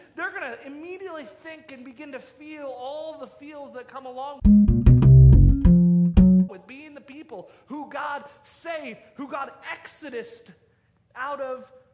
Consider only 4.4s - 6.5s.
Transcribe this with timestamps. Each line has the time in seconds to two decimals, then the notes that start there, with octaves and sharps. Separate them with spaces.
4.45 G#3
4.68 A#2
4.86 B2
5.02 C2
5.32 F#1
5.49 C#4
5.65 F3
6.17 F#3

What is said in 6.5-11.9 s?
with being the people who God saved, who God exodused out of,